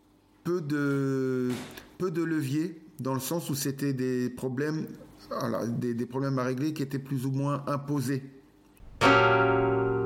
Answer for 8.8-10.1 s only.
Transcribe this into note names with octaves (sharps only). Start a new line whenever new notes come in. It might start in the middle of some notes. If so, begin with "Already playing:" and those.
A#2 F#3 A#3 C#4 D4 G4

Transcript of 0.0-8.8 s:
peu de, peu de levier, dans le sens où c'était des problèmes, voilà, des, des problèmes à régler qui étaient plus ou moins imposés.